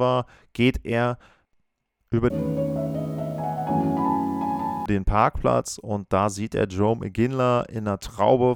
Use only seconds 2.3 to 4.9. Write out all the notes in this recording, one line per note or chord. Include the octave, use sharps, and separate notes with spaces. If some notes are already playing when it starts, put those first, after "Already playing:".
Already playing: E2 D#3 A3 C#4 C#5
B4
C#5
E5
D#5
E5
G#5
F#5
F#5
F#2 E3 A3 C#4 G#5
B5
A5
G#5
A5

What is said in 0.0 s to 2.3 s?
war, geht er über